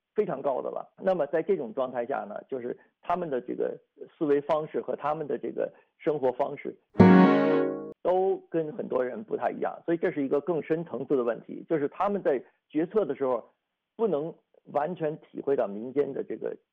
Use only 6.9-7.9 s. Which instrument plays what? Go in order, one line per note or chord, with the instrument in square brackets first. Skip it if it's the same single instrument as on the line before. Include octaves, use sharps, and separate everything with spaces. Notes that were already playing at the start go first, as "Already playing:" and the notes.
[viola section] D#3 G#3 C#4 F#4 [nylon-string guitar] F#3 A#3